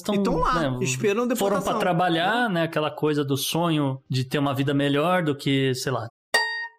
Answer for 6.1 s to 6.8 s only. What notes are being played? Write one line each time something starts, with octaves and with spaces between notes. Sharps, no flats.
A#5